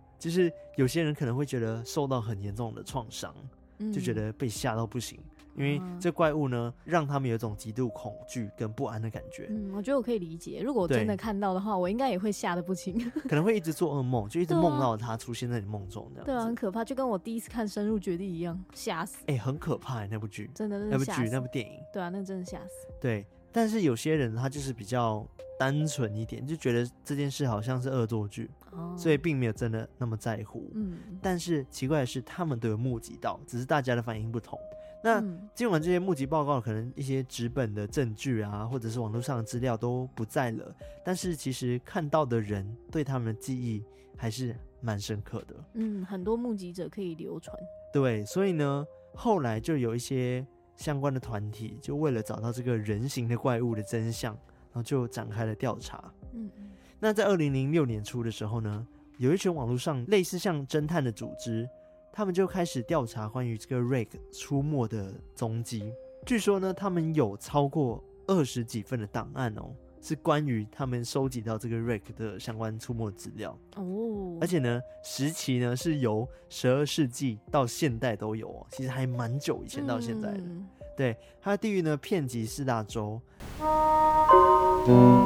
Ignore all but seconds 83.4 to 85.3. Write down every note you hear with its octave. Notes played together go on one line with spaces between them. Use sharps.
D#4
F#4 C#5 C6
B2 G3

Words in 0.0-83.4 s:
就是有些人可能会觉得受到很严重的创伤，就觉得被吓到不行。因为这怪物呢，让他们有一种极度恐惧跟不安的感觉。嗯，我觉得我可以理解。如果我真的看到的话，我应该也会吓得不轻， 可能会一直做噩梦，就一直梦到他出现在你梦中这样。对啊，很可怕，就跟我第一次看《深入绝地》一样，吓死。哎、欸，很可怕那部剧，真的，那部剧那部电影。对啊，那真的吓死。对，但是有些人他就是比较单纯一点，就觉得这件事好像是恶作剧，哦，所以并没有真的那么在乎。嗯，但是奇怪的是，他们都有目击到，只是大家的反应不同。那尽管这些目击报告可能一些纸本的证据啊，或者是网络上的资料都不在了，但是其实看到的人对他们的记忆还是蛮深刻的。嗯，很多目击者可以流传。对，所以呢，后来就有一些相关的团体，就为了找到这个人形的怪物的真相，然后就展开了调查。嗯，那在二零零六年初的时候呢，有一群网络上类似像侦探的组织。他们就开始调查关于这个 Rake 出没的踪迹。据说呢，他们有超过二十几份的档案哦，是关于他们收集到这个 Rake 的相关出没资料哦。而且呢，时期呢是由十二世纪到现代都有哦，其实还蛮久以前到现在的。嗯、对，它的地域呢遍及四大洲，